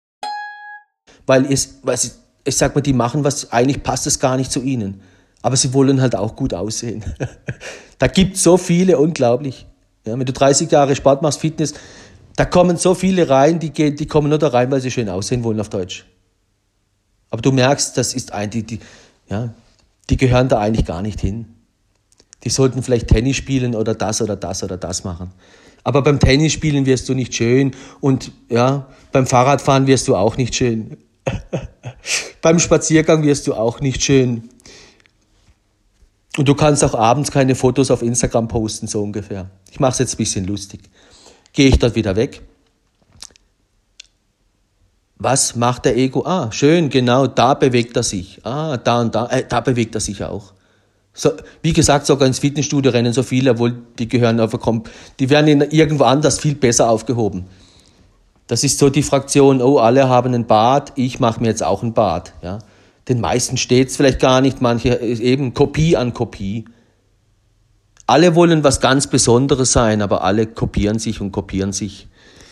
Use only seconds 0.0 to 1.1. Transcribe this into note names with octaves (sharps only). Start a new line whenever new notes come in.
G#5